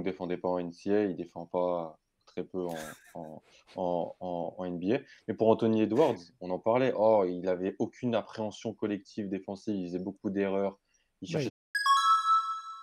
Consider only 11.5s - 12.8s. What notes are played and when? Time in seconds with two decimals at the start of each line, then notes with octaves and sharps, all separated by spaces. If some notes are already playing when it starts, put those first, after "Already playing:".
11.75 G#6
11.86 C#6
11.97 E6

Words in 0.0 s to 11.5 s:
défendait pas en NCA, il défend pas très peu en, en, en, NBA. Mais pour Anthony Edwards, on en parlait. Oh, il avait aucune appréhension collective défensive. Il faisait beaucoup d'erreurs. Il cherchait